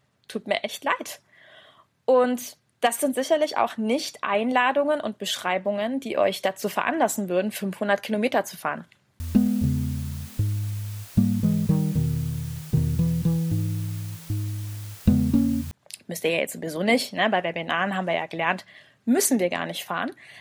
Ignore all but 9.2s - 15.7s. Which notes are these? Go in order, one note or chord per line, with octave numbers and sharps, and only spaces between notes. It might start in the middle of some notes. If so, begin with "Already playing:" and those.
Already playing: E2
G#3 B3
E2 C#3
G#2
G#2 G3 A#3
E3 G#3
D#3 G3
E2 B2 D#3
E2 B2 D#3
E3
E3
G#2
G#2
E2 C#3 G#3 B3
A#3 C#4